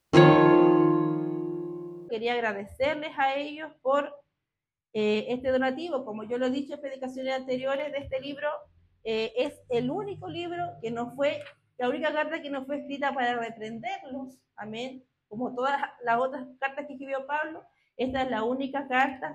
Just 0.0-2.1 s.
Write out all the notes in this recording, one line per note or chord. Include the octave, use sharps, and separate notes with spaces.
D#3 F3 F4 C#5